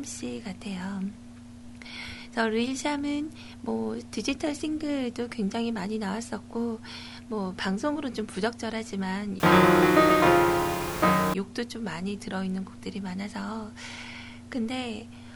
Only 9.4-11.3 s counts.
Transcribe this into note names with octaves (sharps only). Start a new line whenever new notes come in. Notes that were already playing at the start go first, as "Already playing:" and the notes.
F#2 D#3 F3
F#3
F3
F#3
D#4
D#4
F2 C#3 F3 F4
F#2 D#3 D#4